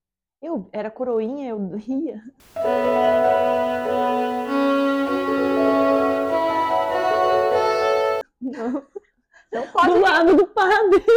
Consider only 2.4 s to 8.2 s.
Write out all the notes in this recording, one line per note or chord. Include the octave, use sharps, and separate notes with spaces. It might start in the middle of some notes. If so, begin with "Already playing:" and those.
E5
B3 A4 C#5
B4 E5
F#5
B4 E5
B3 C#5 F#5
B3 A4 C#5
C#4
C#4 F#4 B4
A4
F#4 B4
E5
A4 C#5
C#5 F#5
E4 B4 E5
E5 A5
C#5 F#5
F#4 B4 E5
A4 C#5
B4
A4 C#5
A4 B4 E5
C#5 F#5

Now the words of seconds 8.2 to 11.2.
Não, não pode do lado do padre.